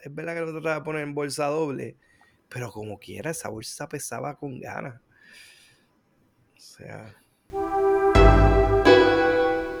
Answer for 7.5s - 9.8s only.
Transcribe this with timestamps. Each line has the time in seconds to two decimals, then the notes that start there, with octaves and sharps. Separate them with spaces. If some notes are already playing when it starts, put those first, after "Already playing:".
7.51 E4 G4 G5
8.15 G#1 G2 E5
8.85 E4 F#4 B4 G5 C#6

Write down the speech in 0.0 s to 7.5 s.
Es verdad que lo trataba de poner en bolsa doble, pero como quiera, esa bolsa pesaba con ganas. sea,